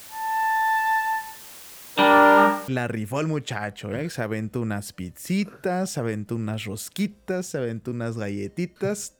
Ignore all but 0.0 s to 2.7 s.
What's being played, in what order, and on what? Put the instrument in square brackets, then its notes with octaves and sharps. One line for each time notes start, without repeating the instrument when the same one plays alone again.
[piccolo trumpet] A5
[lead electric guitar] G3 [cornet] D4 [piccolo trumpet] A#4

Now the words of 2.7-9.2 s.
la rifó el muchacho, ¿eh? Se aventó unas pizzitas, se aventó unas rosquitas, se aventó unas galletitas.